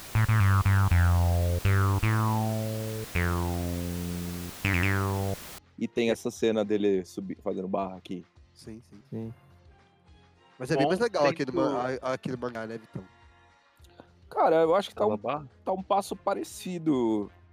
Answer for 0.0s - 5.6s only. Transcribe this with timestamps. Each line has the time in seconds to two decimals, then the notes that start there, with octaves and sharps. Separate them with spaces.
0.15 A2
0.29 A2
0.40 G2
0.65 G2
0.91 F2
1.65 G2
2.03 A2
3.15 F2
4.65 G2
4.73 F2
4.83 G2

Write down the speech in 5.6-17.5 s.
E tem essa cena dele subir, fazendo barra aqui. Sim, sim. Sim. Mas é bem Bom, mais legal aquele, a- aquele mangá, né, Vitão? Cara, eu acho que tá Tava um, barra? tá um passo parecido.